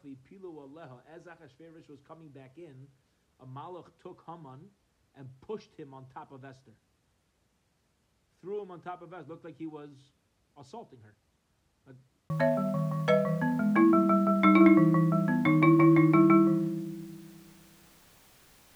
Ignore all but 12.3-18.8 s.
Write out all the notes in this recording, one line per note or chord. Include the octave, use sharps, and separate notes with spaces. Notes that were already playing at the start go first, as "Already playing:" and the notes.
Already playing: D#3
B3 C#5 E5
G3
D#3
D#3
G3 B4 D#5
E3
B3
G#3
A#3 E4
G3
G3
G3
G3 D#4
E4
G3
D#4
E3
E3
G3
B3
D#3 D#4
D#3 E4
D#3 E4
D#3 D#4
G3 E4
G3 E4
E3